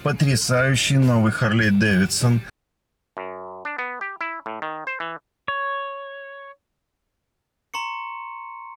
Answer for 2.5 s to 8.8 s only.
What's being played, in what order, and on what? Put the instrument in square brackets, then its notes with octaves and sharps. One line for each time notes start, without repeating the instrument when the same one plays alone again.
[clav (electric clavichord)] F#2
D4
B3
G4
E4
A2
D#3
C5
E3
[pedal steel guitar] C#5
[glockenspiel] A#5 C6 C#6 C#7